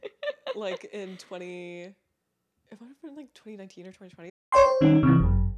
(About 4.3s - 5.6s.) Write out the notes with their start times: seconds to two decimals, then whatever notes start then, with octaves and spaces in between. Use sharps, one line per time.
4.52 C#5 D5 G5 C6
4.66 C5
4.81 D#3 G3 C#4 D#4
5.03 C3 E3
5.20 G1 F#2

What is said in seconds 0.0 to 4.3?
like in twenty. It might have been like 2019 or 2020.